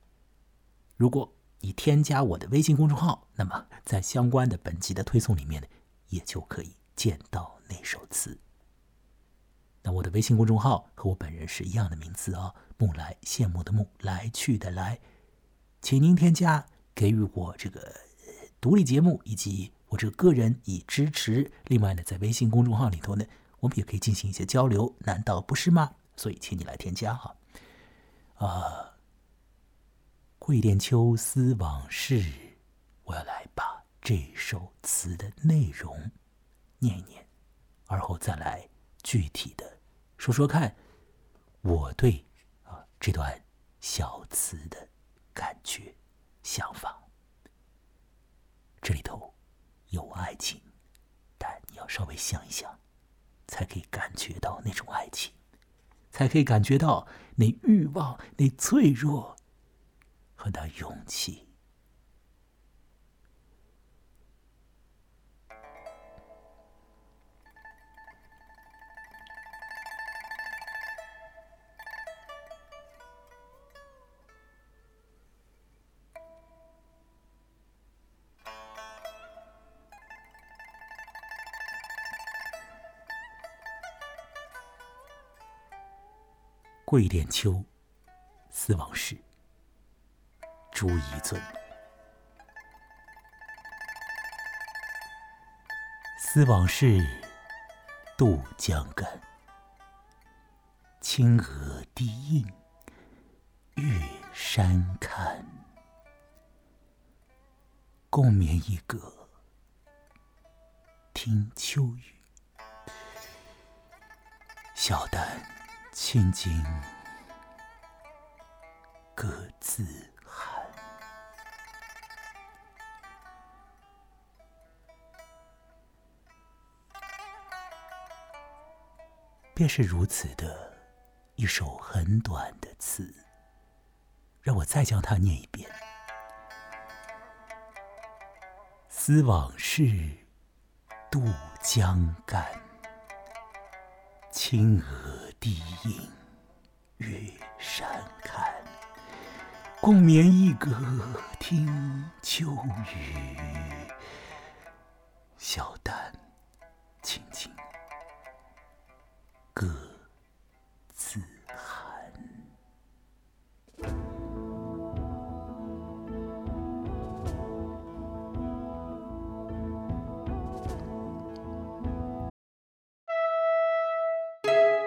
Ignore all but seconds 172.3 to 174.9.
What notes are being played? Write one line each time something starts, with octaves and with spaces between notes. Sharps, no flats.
E5
G#4 E5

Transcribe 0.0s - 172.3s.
如果你添加我的微信公众号，那么在相关的本集的推送里面呢，也就可以见到那首词。那我的微信公众号和我本人是一样的名字啊，木来羡慕的木，来去的来，请您添加，给予我这个独立节目以及。或者个个人以支持，另外呢，在微信公众号里头呢，我们也可以进行一些交流，难道不是吗？所以，请你来添加哈。啊，桂殿秋思往事，我要来把这首词的内容念一念，而后再来具体的说说看，我对啊这段小词的感觉、想法。这里头。有爱情，但你要稍微想一想，才可以感觉到那种爱情，才可以感觉到那欲望、那脆弱和那勇气。桂殿秋，思往事。朱彝尊。思往事，渡江干。青娥低映，月山看。共眠一阁，听秋雨。小旦。千金各自寒，便是如此的一首很短的词，让我再将它念一遍：思往事，渡江干，青娥。低吟月山看，共眠一阁听秋雨。小旦轻轻